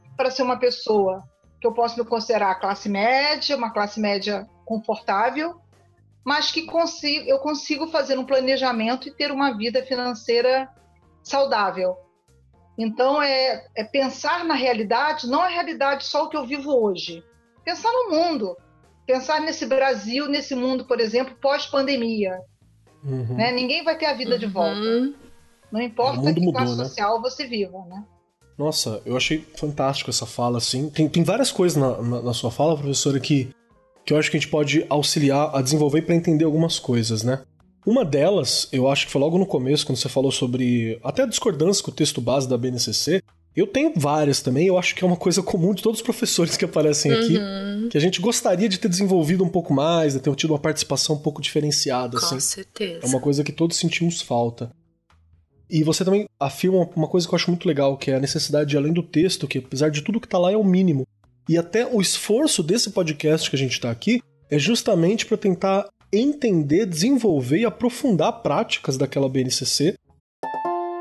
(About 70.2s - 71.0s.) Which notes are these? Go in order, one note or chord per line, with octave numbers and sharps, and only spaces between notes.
A5
A5
F4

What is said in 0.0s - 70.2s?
para ser uma pessoa que eu posso me considerar classe média, uma classe média confortável, mas que consigo, eu consigo fazer um planejamento e ter uma vida financeira saudável. Então, é, é pensar na realidade, não a realidade só o que eu vivo hoje. Pensar no mundo. Pensar nesse Brasil, nesse mundo, por exemplo, pós-pandemia. Uhum. Né? Ninguém vai ter a vida de volta. Uhum. Não importa que mudou, classe né? social você viva, né? Nossa, eu achei fantástico essa fala, assim. Tem, tem várias coisas na, na, na sua fala, professora, que, que eu acho que a gente pode auxiliar a desenvolver para entender algumas coisas, né? Uma delas, eu acho que foi logo no começo, quando você falou sobre até a discordância com o texto base da BNCC. Eu tenho várias também, eu acho que é uma coisa comum de todos os professores que aparecem aqui, Uhum. que a gente gostaria de ter desenvolvido um pouco mais, de ter tido uma participação um pouco diferenciada, assim. Com certeza. É uma coisa que todos sentimos falta. E você também afirma uma coisa que eu acho muito legal, que é a necessidade de, além do texto, que apesar de tudo que tá lá é o mínimo. E até o esforço desse podcast que a gente tá aqui é justamente para tentar entender, desenvolver e aprofundar práticas daquela BNCC